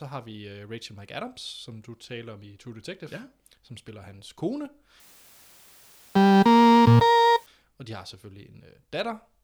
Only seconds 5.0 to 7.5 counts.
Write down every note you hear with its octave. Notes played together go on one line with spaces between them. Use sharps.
G3
A#3
A#2
A#4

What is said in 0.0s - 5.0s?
så har vi øh, Rachel McAdams, som du taler om i True Detective, Ja. som spiller hans kone,